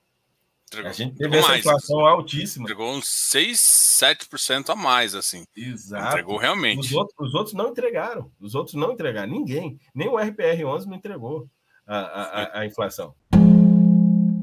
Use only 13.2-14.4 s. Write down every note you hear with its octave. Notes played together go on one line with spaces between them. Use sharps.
F3 G#3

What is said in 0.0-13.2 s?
Entregou, a gente teve essa mais, inflação assim. altíssima. Entregou uns 6, 7% a mais, assim. Exato. Entregou realmente. Os outros, os outros não entregaram. Os outros não entregaram. Ninguém. Nem o RPR11 não entregou a, a, a, inflação.